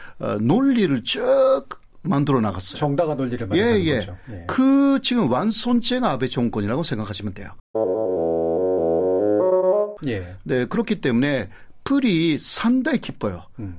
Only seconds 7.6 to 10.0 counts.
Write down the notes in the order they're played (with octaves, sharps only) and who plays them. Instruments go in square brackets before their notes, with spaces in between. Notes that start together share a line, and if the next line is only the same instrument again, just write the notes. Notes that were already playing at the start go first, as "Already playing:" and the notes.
[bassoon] A2
F#2
A2
F#2
E2
F#2
E2
F#2
G#2
F#3
F#3
F#3
G#3